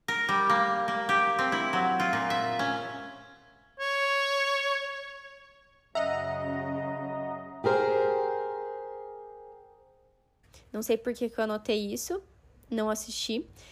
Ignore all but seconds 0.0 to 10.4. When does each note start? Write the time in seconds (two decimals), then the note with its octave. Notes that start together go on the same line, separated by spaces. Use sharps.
0.08 A#4
0.29 G3
0.49 A#3
0.88 A#3
1.09 G4
1.39 C4
1.52 E4
1.73 F#3
2.00 F4
2.13 A#2
2.30 E5
2.59 C#4
3.80 C#5
5.95 F#2 C#3 D#5 E5 F#5 A#5
7.64 G4 G#4 A#4 C5